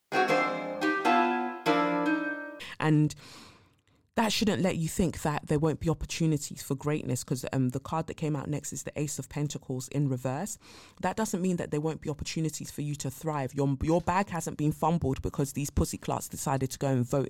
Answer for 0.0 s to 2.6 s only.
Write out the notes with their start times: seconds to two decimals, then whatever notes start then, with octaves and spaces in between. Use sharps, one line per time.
0.12 G#3 C4 F4 F#4
0.28 F2 G#3 D4 C5
0.81 D#4 G4
1.05 B3 E4 F4 C#5 A5
1.66 F3 D4 E4 A#4 D5
2.06 D#4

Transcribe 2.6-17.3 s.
And that shouldn't let you think that there won't be opportunities for greatness because um, the card that came out next is the Ace of Pentacles in reverse. That doesn't mean that there won't be opportunities for you to thrive. Your your bag hasn't been fumbled because these pussy clarts decided to go and vote